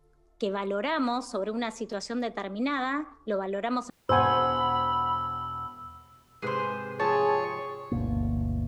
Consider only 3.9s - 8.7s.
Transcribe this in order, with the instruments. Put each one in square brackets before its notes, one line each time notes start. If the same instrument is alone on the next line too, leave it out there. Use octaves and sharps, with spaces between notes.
[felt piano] E1 F#5 [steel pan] C5 G#5 [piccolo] B5 [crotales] E6
[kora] G#2 C3 B4 [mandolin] G#4 C5
[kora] F3 C4 [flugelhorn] G#4 [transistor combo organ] C#5 [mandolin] A5
[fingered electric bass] G1 D2 B2 A#3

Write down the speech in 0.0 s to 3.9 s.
que valoramos sobre una situación determinada, lo valoramos